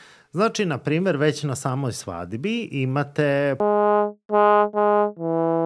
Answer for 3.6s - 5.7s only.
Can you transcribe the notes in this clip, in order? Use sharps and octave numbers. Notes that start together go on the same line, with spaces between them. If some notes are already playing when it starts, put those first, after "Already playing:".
Already playing: G#3
G#3
G#3
E3